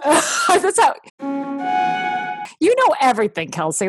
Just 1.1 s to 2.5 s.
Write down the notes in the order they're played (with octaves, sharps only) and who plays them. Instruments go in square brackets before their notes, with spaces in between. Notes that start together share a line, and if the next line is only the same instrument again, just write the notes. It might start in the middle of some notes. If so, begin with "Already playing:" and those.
[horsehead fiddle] C#4
F#5 G#5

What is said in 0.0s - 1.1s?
That's how